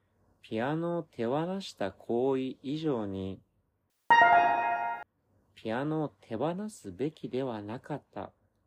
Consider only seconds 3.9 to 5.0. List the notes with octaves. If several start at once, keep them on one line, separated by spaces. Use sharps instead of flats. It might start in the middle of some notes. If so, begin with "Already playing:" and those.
A#5
F5
G#5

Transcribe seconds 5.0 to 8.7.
ピアノを手放すべきではなかった